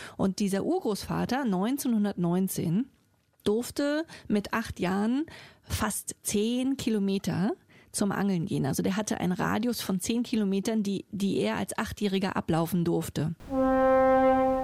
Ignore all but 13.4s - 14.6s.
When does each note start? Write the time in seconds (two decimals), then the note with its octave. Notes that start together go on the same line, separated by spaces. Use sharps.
13.51 C4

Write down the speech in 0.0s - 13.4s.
Und dieser Urgroßvater 1919 durfte mit acht Jahren fast zehn Kilometer zum Angeln gehen. Also der hatte einen Radius von zehn Kilometern, die, die er als Achtjähriger ablaufen durfte.